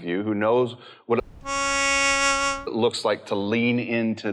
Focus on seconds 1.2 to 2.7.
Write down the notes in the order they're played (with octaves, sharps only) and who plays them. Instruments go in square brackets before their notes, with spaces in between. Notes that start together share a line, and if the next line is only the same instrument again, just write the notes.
[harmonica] C#4